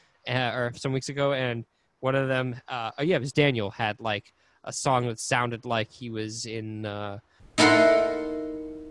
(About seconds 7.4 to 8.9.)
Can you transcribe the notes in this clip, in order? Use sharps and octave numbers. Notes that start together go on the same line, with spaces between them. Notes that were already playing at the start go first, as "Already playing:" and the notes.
D#4 E4 A4 A#4 F#5 C6